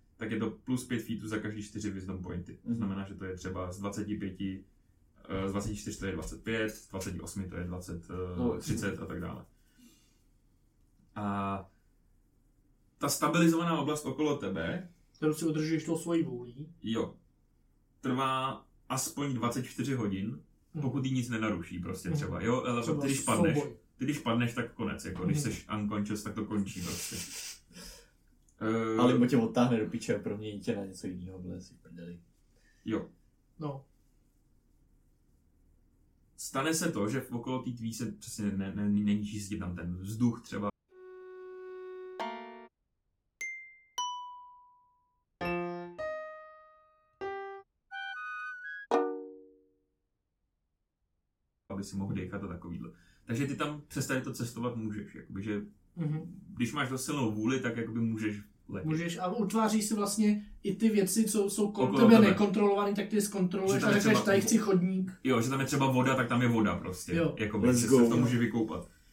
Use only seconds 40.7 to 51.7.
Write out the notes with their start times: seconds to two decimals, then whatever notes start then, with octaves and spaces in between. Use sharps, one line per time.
40.93 F#4
42.20 A3 A#3
43.41 C7
43.98 B5
45.41 F3 E7
45.99 D#5
47.21 G4
47.92 G5 F#6
48.15 D#6
48.64 G#6
48.91 D4 F#4 A#4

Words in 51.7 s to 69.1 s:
aby si mohl dýchat a takovýhle. Takže ty tam přestane to cestovat můžeš, jakoby, že Mhm. když máš dost silnou vůli, tak jakoby můžeš letět. Můžeš, a utváříš si vlastně i ty věci, co jsou kolem Okolo tebe tebe. nekontrolované, tak ty je zkontroluješ a řekneš, tady chci chodník. Jo, že tam je třeba voda, tak tam je voda prostě. Jo. Jakoby, Let's že go. se v tom může vykoupat.